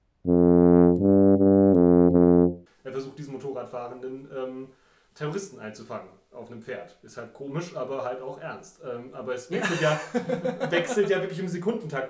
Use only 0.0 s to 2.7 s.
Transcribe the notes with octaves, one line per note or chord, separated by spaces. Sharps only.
F2
G2
G2
F2
F2